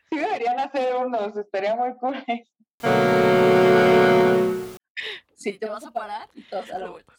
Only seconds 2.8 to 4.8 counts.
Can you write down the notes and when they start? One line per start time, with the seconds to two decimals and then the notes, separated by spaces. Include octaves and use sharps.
2.84 B2 D3 F#3 A3 A#3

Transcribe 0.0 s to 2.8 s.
Sí deberían hacer unos, estaría muy cool.